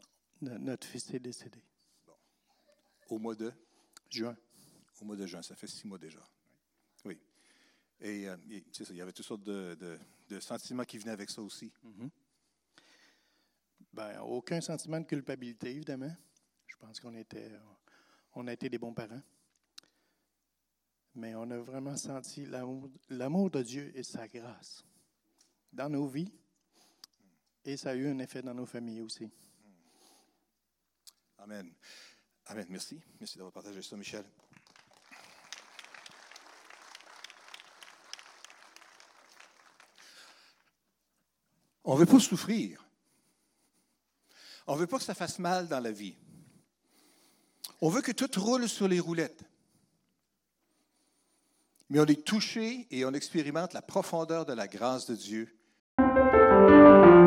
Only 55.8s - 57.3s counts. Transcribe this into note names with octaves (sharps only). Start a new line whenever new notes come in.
C4
C5
A4
G3
D4
G3
F3